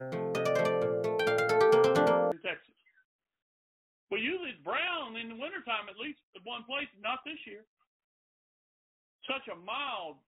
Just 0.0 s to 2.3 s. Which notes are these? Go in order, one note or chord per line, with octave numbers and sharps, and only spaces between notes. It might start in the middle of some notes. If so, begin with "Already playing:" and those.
Already playing: C3
F3 A3
C3 D#5
D5
F3 A3 C5
D5
A#2
A3
G5
A#2 F5
F5
A3 A4
G4
C3 A#3
C4
F3 A3 D4
A#3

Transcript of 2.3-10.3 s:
in Texas. Well, usually it's brown in the wintertime, at least at one place, not this year. Such a mild